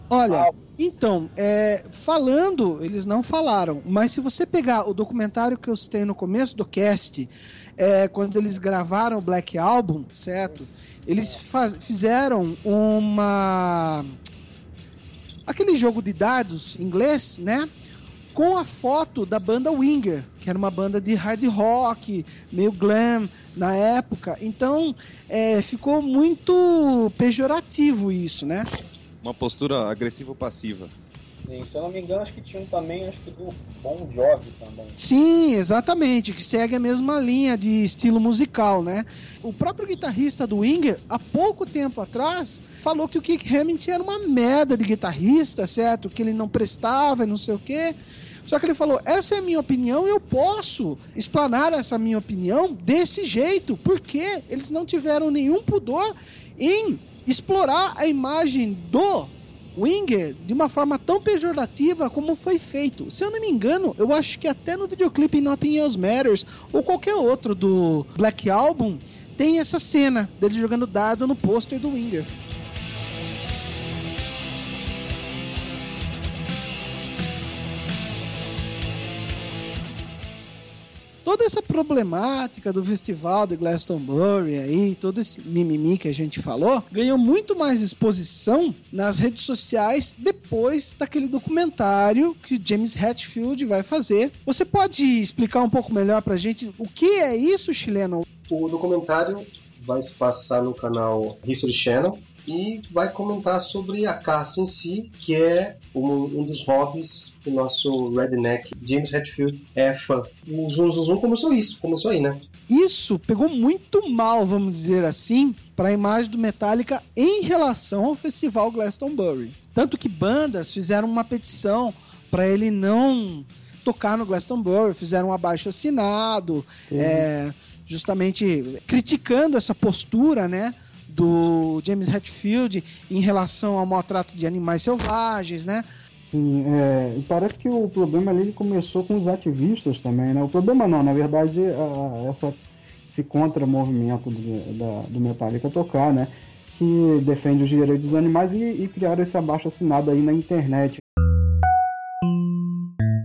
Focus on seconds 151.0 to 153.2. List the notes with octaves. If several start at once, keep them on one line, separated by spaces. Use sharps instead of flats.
E2
F#5
F3
A2